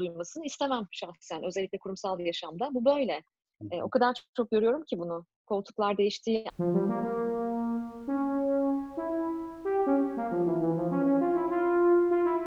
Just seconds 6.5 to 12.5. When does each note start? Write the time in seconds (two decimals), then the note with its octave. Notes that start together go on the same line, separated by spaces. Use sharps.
6.59 F3
6.74 G3
6.89 A#3
7.03 A#3
8.08 C#4
8.97 E4
9.65 G4
9.87 C#4
10.17 A#3
10.31 F3
10.46 E3
10.61 E3
10.77 F3
10.91 C#4
11.06 C#4
11.21 F4
11.36 E4
11.51 F4
12.11 F4
12.25 E4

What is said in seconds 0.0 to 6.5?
duymasını istemem şahsen. Özellikle kurumsal yaşamda. Bu böyle. o kadar çok görüyorum ki bunu. Koltuklar değiştiği